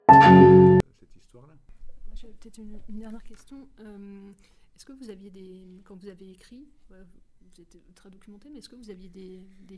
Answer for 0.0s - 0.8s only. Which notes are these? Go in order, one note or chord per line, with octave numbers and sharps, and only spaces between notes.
C#3 A5
F#2
F#3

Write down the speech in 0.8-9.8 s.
cette histoire-là. J'ai peut-être une, dernière question. Euh, est-ce que vous aviez des. Quand vous avez écrit, vous êtes très documenté, mais est-ce que vous aviez des, des